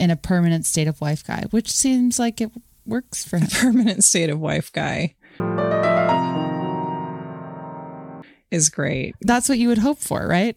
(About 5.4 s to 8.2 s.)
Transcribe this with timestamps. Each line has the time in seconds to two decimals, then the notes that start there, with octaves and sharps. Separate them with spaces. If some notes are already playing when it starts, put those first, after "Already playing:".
Already playing: A2 F3 G3
5.58 A3 D5
5.71 D#5
5.83 F3 E5
5.97 F5
6.09 C3 A#5
6.35 D#3
6.60 F#3